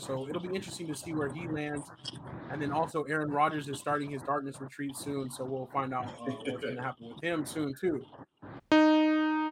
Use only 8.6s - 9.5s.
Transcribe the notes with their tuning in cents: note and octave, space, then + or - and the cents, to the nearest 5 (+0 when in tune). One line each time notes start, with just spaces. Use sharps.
D#4 -10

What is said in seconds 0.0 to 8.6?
So it'll be interesting to see where he lands. And then also Aaron Rodgers is starting his darkness retreat soon, so we'll find out uh, what's going to happen with him soon too.